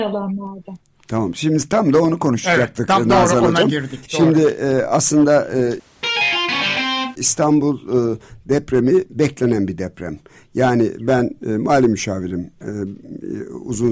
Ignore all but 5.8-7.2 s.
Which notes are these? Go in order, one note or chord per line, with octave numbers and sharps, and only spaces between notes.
A#4
F5 G#5
F4
B3 C#4
D3 G3
C4